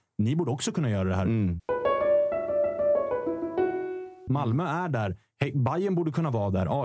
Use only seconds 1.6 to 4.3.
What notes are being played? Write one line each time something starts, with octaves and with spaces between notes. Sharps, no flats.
B4
C#5
D5
E5
D5
E5
D5
C#5
B4
E4
E4
F#4